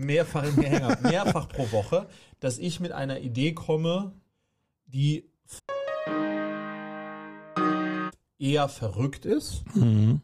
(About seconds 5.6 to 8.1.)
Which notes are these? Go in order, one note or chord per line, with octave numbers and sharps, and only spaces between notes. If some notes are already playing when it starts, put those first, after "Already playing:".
C#5
D#5
D#3 G#3 D#4
D#3 F#3 D#4 D#6
D#6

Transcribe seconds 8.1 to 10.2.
eher verrückt ist, mhm.